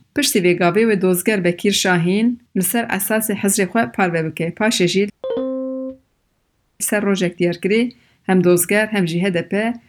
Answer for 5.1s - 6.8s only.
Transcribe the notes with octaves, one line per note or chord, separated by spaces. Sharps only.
C5
A#4
C4 C5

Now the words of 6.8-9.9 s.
سر روجک دیارگری هم دوزگر هم جی هدف پد